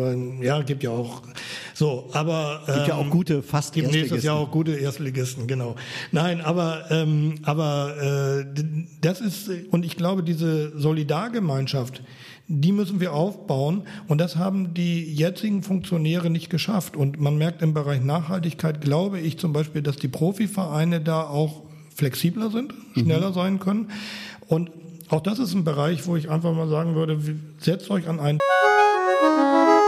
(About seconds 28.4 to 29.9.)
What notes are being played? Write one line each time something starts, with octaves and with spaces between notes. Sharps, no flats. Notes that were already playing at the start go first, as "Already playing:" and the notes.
Already playing: C#5
F#5
G#4
G#5
F#4
C#5
D#4
C#4
E4
G#4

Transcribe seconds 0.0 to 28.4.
Weil, ja, gibt ja auch. So, aber. Ähm, gibt ja auch ähm, gute, fast Gibt nächstes Jahr auch gute Erstligisten, genau. Nein, aber, ähm, aber äh, das ist, und ich glaube, diese Solidargemeinschaft, die müssen wir aufbauen. Und das haben die jetzigen Funktionäre nicht geschafft. Und man merkt im Bereich Nachhaltigkeit, glaube ich zum Beispiel, dass die Profivereine da auch flexibler sind, schneller mhm. sein können. Und auch das ist ein Bereich, wo ich einfach mal sagen würde, setzt euch an einen